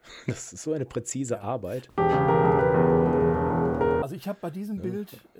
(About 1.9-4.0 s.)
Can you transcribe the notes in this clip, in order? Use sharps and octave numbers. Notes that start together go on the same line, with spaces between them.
E1 G4
C#3
E1 A#4
E1
E1 B4
E2
E1
E1
E1
E1
E2
E1
A#4